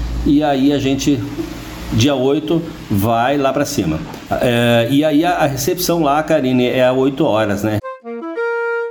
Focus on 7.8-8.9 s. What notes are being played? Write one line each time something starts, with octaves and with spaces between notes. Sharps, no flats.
C5
A#3
E4
A#4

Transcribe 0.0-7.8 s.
e aí a gente dia 8 vai lá para cima. É, e aí a, a, recepção lá, Karine, é às 8 horas, né?